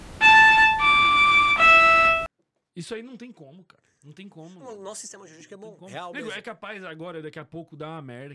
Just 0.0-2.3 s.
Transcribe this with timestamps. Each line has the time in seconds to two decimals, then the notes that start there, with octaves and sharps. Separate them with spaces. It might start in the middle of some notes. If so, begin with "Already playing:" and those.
0.22 A5
0.81 D6
1.58 E5